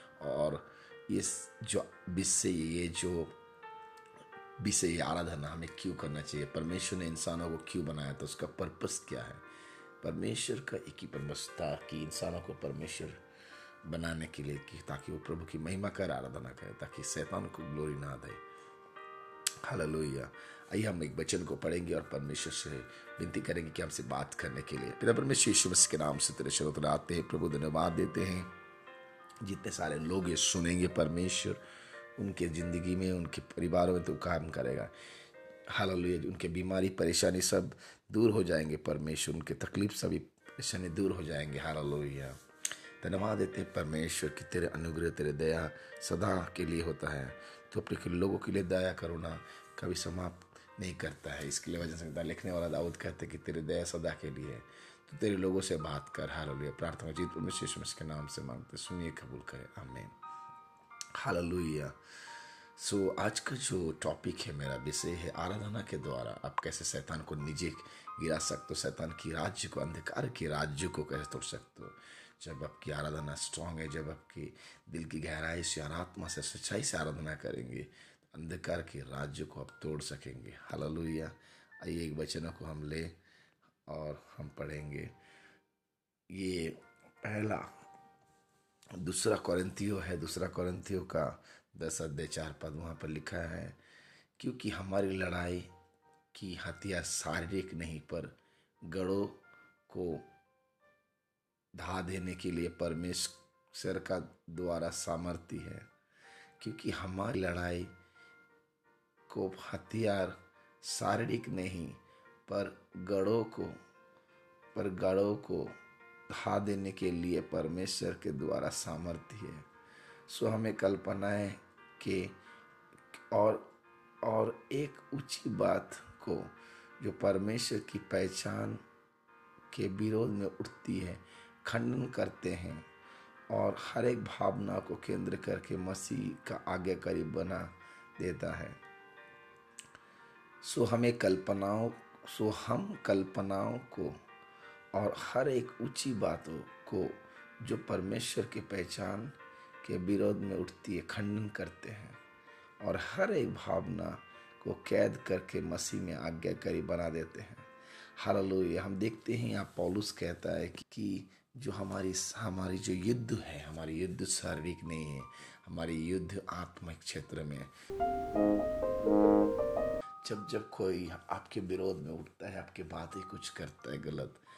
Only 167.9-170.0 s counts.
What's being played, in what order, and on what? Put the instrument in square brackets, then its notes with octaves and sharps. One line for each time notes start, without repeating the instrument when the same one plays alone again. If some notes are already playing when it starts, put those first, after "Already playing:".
Already playing: [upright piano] G4
F5
[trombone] G#2 [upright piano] D#5
[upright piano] D#5
C5
[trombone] G#2 [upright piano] A#4
[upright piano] A#4
C5
D5
D#5